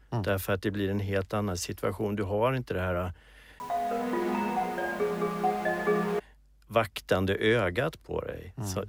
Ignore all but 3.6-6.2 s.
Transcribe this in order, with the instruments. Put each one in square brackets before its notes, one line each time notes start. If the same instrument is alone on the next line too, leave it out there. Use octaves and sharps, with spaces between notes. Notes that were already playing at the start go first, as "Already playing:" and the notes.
Already playing: [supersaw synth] G#3 B3 [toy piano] B5
[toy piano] F5
[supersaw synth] F#3 A#3 [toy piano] A#4
[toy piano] F4
[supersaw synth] F3 G#3 [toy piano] A#5
[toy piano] F#5
[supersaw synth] F3 G#3 [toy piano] D5
[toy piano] G#4
[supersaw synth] F3 G#3 [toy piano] G#4
[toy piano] F#5
[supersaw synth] F#3 A#3 [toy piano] D#5
[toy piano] G#4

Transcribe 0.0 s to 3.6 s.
Mm. Därför att det blir en helt annan situation. Du har inte det här